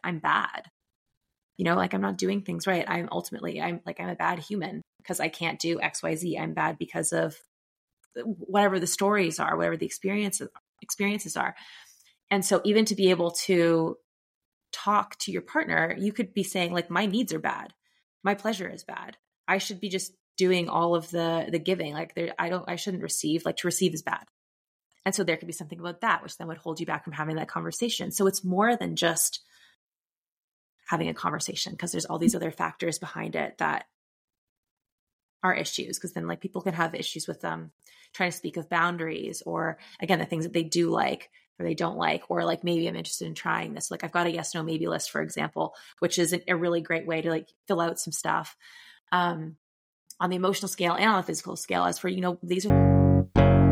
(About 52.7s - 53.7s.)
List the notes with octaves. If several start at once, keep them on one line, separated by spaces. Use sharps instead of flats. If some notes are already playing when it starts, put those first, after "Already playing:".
Already playing: F#1 F#2 C#3
F#1 F#2 C#3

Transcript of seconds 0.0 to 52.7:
i'm bad. You know like i'm not doing things right. I'm ultimately i'm like i'm a bad human because i can't do xyz i'm bad because of whatever the stories are whatever the experiences experiences are. And so even to be able to talk to your partner you could be saying like my needs are bad. My pleasure is bad. I should be just doing all of the the giving. Like there i don't i shouldn't receive like to receive is bad. And so there could be something about that which then would hold you back from having that conversation. So it's more than just having a conversation because there's all these mm-hmm. other factors behind it that are issues because then like people can have issues with them um, trying to speak of boundaries or again the things that they do like or they don't like or like maybe i'm interested in trying this. Like i've got a yes no maybe list for example which is a really great way to like fill out some stuff um on the emotional scale and on the physical scale as for you know these are